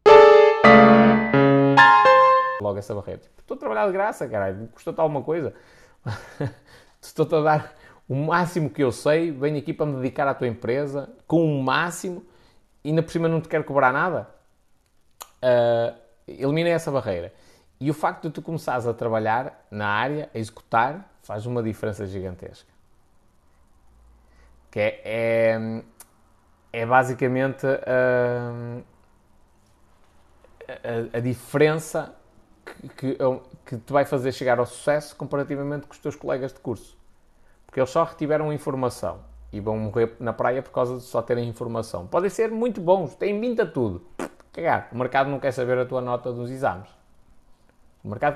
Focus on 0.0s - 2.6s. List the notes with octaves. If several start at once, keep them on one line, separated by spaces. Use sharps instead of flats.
G#4 A4 D5 A5
C#2 A3 D5 F5 D#6 B6
C#3
G#5 A#5 C6 F6 G#6 A6
C5 C6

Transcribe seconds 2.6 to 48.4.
logo essa barreira. Tipo, estou a trabalhar de graça, caralho, custou-te alguma coisa. Estou-te a dar o máximo que eu sei, venho aqui para me dedicar à tua empresa com o máximo e ainda por cima não te quero cobrar nada. Uh, elimina essa barreira. E o facto de tu começares a trabalhar na área, a executar, faz uma diferença gigantesca. Que é, é, é basicamente a, a, a diferença que, que, que, te vai fazer chegar ao sucesso comparativamente com os teus colegas de curso. Porque eles só retiveram informação e vão morrer na praia por causa de só terem informação. Podem ser muito bons, têm 20 a tudo. Cagar, o mercado não quer saber a tua nota dos exames. O mercado